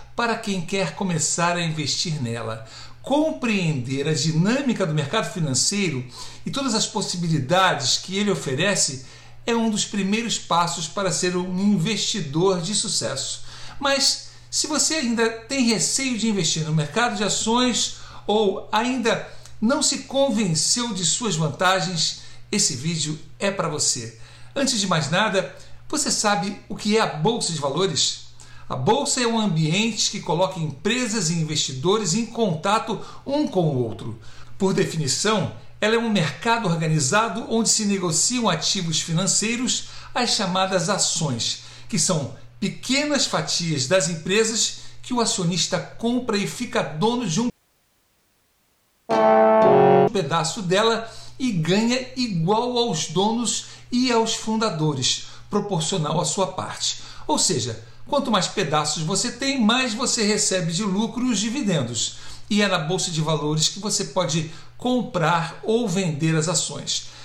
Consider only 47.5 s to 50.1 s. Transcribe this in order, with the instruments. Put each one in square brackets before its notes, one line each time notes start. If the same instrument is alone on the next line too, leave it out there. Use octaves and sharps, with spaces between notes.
[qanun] G3 E4 A4 [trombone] A3
[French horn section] A#2 C#3 F#3 [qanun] G3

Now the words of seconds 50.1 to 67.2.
pedaço dela e ganha igual aos donos e aos fundadores, proporcional à sua parte. Ou seja, Quanto mais pedaços você tem, mais você recebe de lucro os dividendos. E é na bolsa de valores que você pode comprar ou vender as ações.